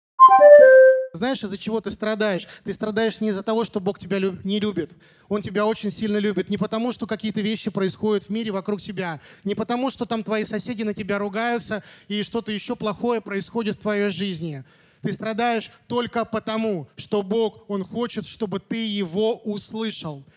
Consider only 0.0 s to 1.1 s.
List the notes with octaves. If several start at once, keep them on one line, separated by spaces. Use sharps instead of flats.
C6
G5
D5
D5
C5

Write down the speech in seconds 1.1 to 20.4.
Знаешь, из-за чего ты страдаешь? Ты страдаешь не из-за того, что Бог тебя не любит. Он тебя очень сильно любит. Не потому, что какие-то вещи происходят в мире вокруг тебя. Не потому, что там твои соседи на тебя ругаются и что-то еще плохое происходит в твоей жизни. Ты страдаешь только потому, что Бог, Он хочет, чтобы ты Его услышал.